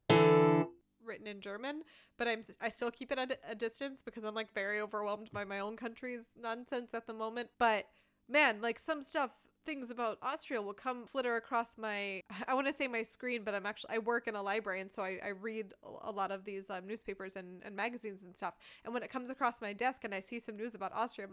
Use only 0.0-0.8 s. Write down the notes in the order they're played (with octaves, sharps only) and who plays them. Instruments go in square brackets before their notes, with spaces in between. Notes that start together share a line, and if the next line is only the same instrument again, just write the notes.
[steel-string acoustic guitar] D3 E3 A4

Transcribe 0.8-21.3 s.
written in German, but I'm I still keep it at a distance because I'm like very overwhelmed by my own country's nonsense at the moment. But man, like some stuff things about Austria will come flitter across my I want to say my screen, but I'm actually I work in a library and so I, I read a lot of these um, newspapers and, and magazines and stuff. And when it comes across my desk and I see some news about Austria, I'm